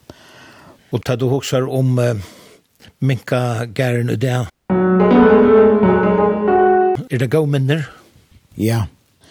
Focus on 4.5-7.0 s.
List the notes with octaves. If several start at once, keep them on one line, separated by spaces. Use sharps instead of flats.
F#3
G#3
B3
A3
G#3
A3
G#3
F#3
G#3
G#3
G#3
F#4